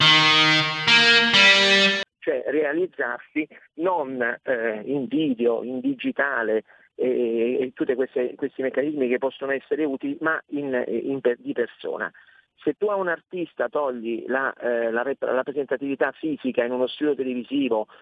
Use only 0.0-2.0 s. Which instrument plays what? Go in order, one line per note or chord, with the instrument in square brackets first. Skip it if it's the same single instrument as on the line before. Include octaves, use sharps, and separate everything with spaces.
[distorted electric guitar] D#3
A#3
G3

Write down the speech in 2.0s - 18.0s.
cioè realizzarsi non eh, in video, in digitale, e, e tutti questi meccanismi che possono essere utili, ma in, in, di persona. Se tu a un artista togli la, eh, la, rappresentatività fisica in uno studio televisivo,